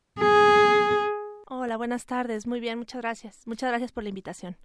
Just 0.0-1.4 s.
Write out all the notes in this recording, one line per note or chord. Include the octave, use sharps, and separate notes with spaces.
G#4